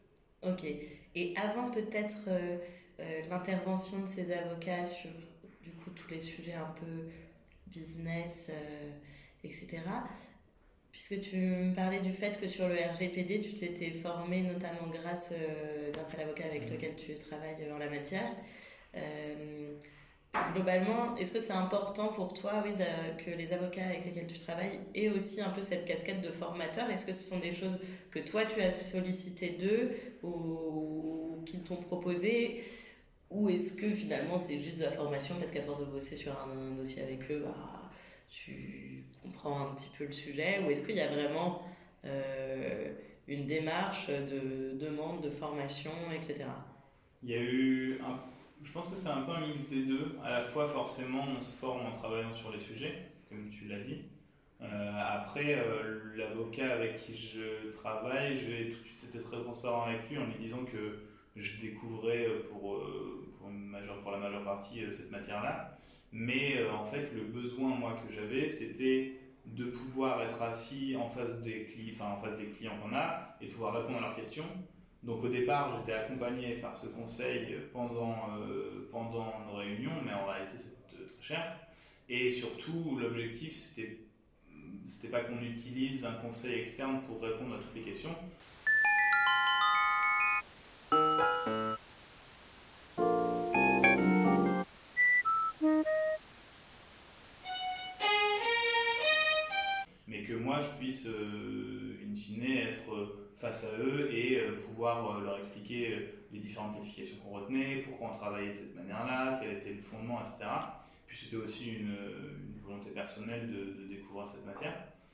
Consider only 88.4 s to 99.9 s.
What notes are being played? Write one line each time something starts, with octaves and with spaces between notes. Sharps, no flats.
A6
G#5
B6
F6
C6
C6
D#6
C#7
C#7
D#7
D#3 E6
B4 G#5 F6
A2
A#1 A#3 F4 A4
C2 G#5 A5
C#5 G5
F#3 D4 A4 A#4 F#5
C#2 A#3 G4
C5
B6
E6
D#4
D#5
F#5
G#4
A#4
D#5
G5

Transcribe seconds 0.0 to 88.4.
Ok. Et avant peut-être l'intervention de ces avocats sur du coup tous les sujets un peu business, etc. Puisque tu me parlais du fait que sur le RGPD, tu t'étais formé notamment grâce, euh, grâce à l'avocat avec mmh. lequel tu travailles en la matière. Euh, globalement, est-ce que c'est important pour toi oui, que les avocats avec lesquels tu travailles aient aussi un peu cette casquette de formateur? Est-ce que ce sont des choses que toi tu as sollicité d'eux ou, qu'ils t'ont proposé ou est-ce que finalement c'est juste de la formation parce qu'à force de bosser sur un, dossier avec eux, bah, tu comprends un petit peu le sujet? Ou est-ce qu'il y a vraiment une démarche de demande de formation, etc. Il y a eu je pense que c'est un peu un mix des deux. À la fois, forcément, on se forme en travaillant sur les sujets, comme tu l'as dit. Euh, après, euh, l'avocat avec qui je travaille, j'ai tout de suite été très transparent avec lui en lui disant que je découvrais pour, pour, pour la majeure partie cette matière-là. Mais en fait, le besoin, moi, que j'avais, c'était de pouvoir être assis en face des, enfin, en face des clients qu'on a et pouvoir répondre à leurs questions donc au départ, j'étais accompagné par ce conseil pendant, euh, pendant nos réunions, mais en réalité c'est très cher. Et surtout, l'objectif, c'était c'était pas qu'on utilise un conseil externe pour répondre à toutes les questions,